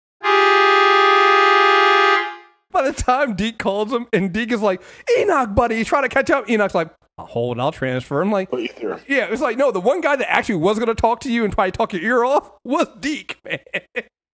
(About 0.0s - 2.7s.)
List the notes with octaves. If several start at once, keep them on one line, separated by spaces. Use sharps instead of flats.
F4 G4 G#4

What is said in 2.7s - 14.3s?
By the time Deke calls him, and Deke is like, Enoch, buddy, he's trying to catch up. Enoch's like, I'll hold, I'll transfer. I'm like, Put you through. yeah, it's like, no, the one guy that actually was going to talk to you and probably talk your ear off was Deke, man.